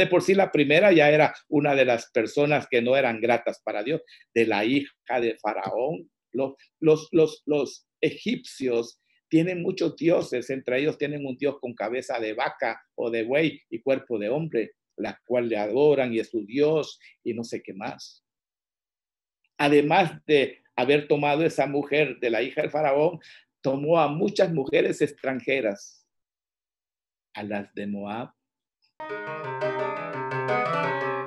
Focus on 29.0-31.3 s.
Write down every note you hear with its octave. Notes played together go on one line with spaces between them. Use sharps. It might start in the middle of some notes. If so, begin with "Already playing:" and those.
Already playing: D#4
G#3
D#3
C3
C3 D#4
G#3 D4
E3
C3
C3
G#3 B3
E3
D4
C3 C#4
C3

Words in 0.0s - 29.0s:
de por sí la primera ya era una de las personas que no eran gratas para Dios, de la hija de Faraón. Los, los, los, los egipcios tienen muchos dioses, entre ellos tienen un dios con cabeza de vaca o de buey y cuerpo de hombre, la cual le adoran y es su dios y no sé qué más. Además de haber tomado esa mujer de la hija del faraón, tomó a muchas mujeres extranjeras, a las de Moab,